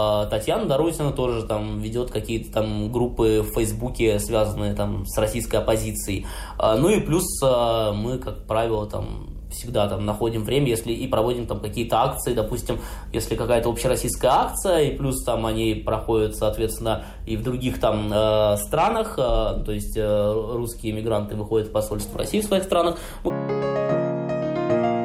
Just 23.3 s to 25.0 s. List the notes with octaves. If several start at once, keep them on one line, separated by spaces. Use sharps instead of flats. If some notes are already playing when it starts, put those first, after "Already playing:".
Already playing: C#3 F3 G#3 C#5
G#4
C#5
D#5
C#3 F3 A#3 D#5
D#5
D#4
F4
A#2 F3 A#3 D#5
F5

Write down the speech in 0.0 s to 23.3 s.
Татьяна Дарутина тоже там ведет какие-то там группы в Фейсбуке, связанные там с российской оппозицией. Ну и плюс мы, как правило, там всегда там находим время, если и проводим там какие-то акции, допустим, если какая-то общероссийская акция, и плюс там они проходят, соответственно, и в других там э, странах, э, то есть э, русские иммигранты выходят в посольство России в своих странах, мы,